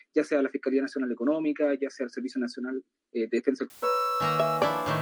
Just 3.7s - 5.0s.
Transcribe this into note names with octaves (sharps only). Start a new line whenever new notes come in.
B4 C#5 A#5 E6
D#3 A#3 G#5 A#5
E5
F3 D4 E4 D5
A2 D#3 A3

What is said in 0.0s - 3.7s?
ya sea la Fiscalía Nacional Económica, ya sea el Servicio Nacional eh, de Defensa del